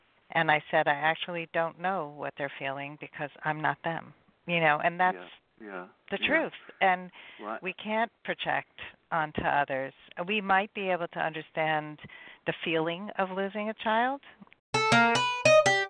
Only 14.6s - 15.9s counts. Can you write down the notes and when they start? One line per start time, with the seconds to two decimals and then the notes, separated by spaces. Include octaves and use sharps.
14.74 A4
14.92 A#3
15.15 B4
15.45 D#5
15.66 G4